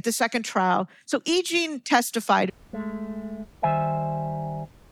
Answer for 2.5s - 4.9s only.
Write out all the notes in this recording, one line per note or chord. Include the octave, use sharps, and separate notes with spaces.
G#3 A3
D#3 G3 C5 E5 G#5